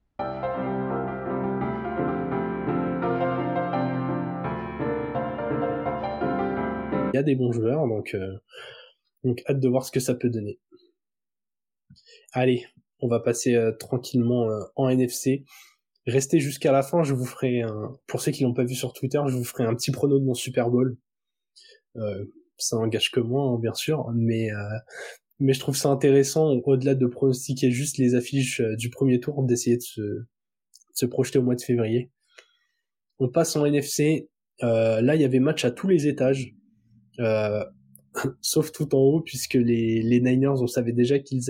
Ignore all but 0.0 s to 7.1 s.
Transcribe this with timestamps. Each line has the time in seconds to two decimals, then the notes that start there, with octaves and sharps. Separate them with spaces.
0.19 C2 D5 G5
0.43 C5 F5
0.54 C3 G3
0.66 G4
0.90 C2 F4 A#4
1.08 G4
1.25 C3 G3 F4
1.43 G4
1.61 D2 G4
1.84 F4
1.96 D3 F3 C4
2.08 G4
2.31 D2 G4
2.67 D3 F3 C4
3.02 C3 F4 A#4
3.20 C5 F5
3.38 F3 D4
3.56 C5 F5
3.73 C3 D5 G5
4.08 F3 D4
4.44 D2
4.79 D3 A#3 D4
5.14 D2 C5 F5
5.38 A#4 D5
5.50 D3 A#3 D4
5.62 C5 F5
5.86 D2 C5 F5
6.03 D5 G5
6.21 D3 G3 C4 F4
6.39 G4
6.57 D2
6.92 D3 G3 C4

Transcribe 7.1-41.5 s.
y a des bons joueurs, donc... donc hâte de voir ce que ça peut donner. Allez, on va passer euh, tranquillement euh, en NFC. Restez jusqu'à la fin, je vous ferai un, pour ceux qui l'ont pas vu sur Twitter, je vous ferai un petit prono de mon Super Bowl. Euh, ça engage que moi, hein, bien sûr, mais euh, mais je trouve ça intéressant, au-delà de pronostiquer juste les affiches du premier tour, d'essayer de se, se projeter au mois de février. On passe en NFC. là, il y avait match à tous les étages. Euh, sauf tout en haut puisque les, les Niners on savait déjà qu'ils